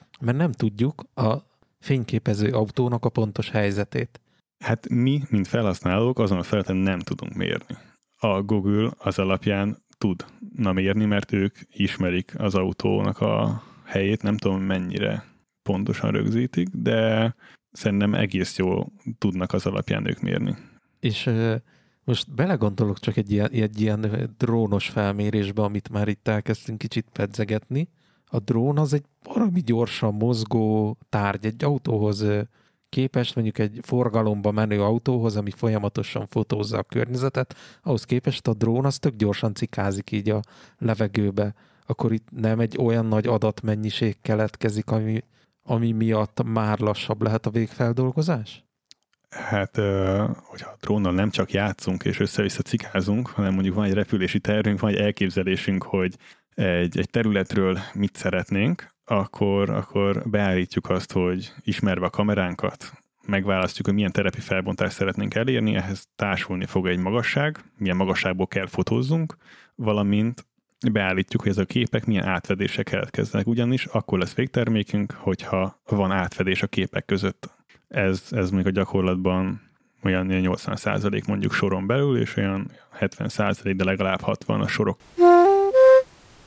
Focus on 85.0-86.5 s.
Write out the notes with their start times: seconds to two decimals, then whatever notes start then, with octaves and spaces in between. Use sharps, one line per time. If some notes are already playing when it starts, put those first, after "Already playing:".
85.19 F4
85.45 G4
85.73 C5